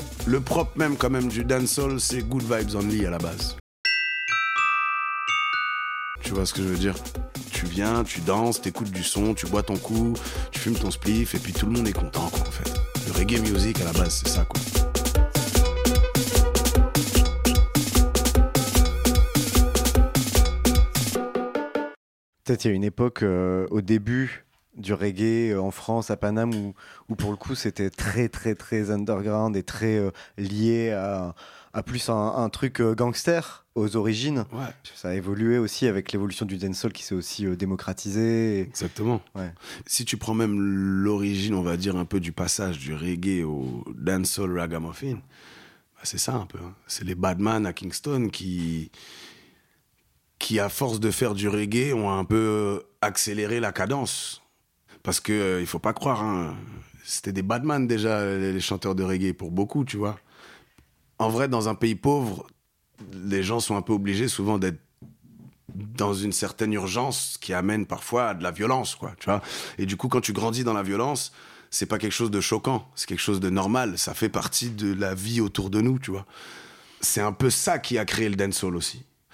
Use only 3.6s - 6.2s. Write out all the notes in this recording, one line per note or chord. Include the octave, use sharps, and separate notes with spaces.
G6 B6 E7 F7
E6 G6 D7
D6 D#6 E7
D#6 C#7 F7
F#6